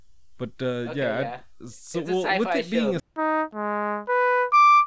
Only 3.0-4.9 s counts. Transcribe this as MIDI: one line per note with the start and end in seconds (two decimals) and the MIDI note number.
3.18 3.43 63
3.54 4.01 56
4.09 4.46 71
4.53 4.81 86